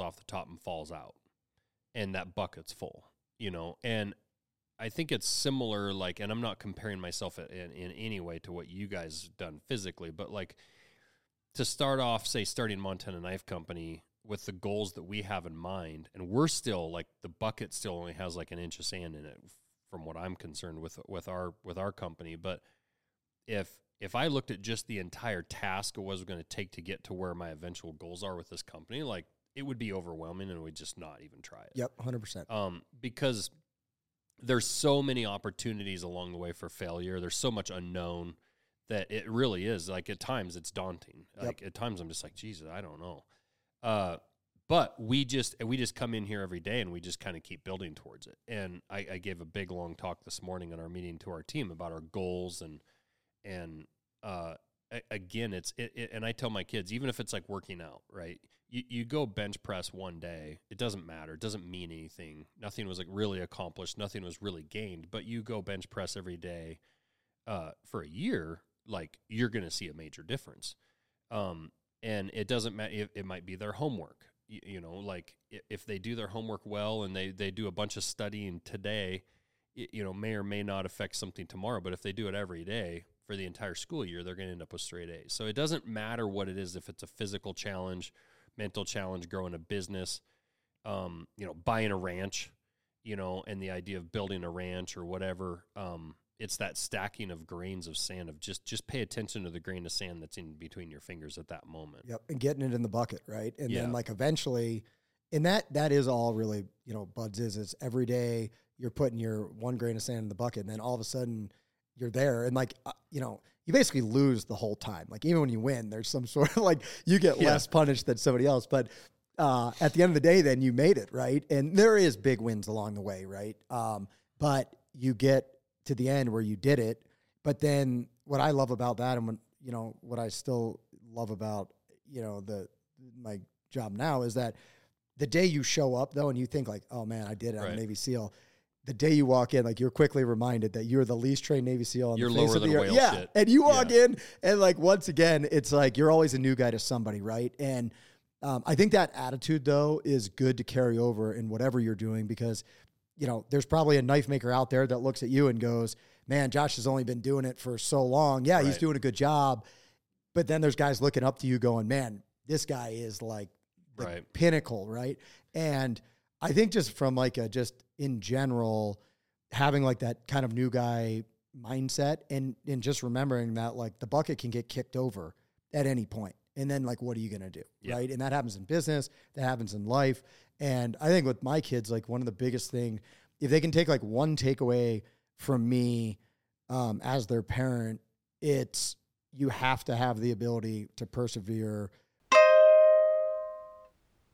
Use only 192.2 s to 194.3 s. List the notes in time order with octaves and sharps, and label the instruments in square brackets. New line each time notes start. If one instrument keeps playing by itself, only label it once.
[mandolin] C5 D#5